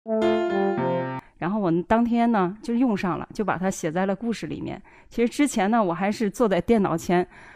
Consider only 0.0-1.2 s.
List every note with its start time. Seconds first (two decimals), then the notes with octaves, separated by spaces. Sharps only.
0.08 A3
0.22 F4
0.50 G3 F4
0.77 C3 F3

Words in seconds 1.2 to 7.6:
然后我当天呢就用上了，就把它写在了故事里面。其实之前呢，我还是坐在电脑前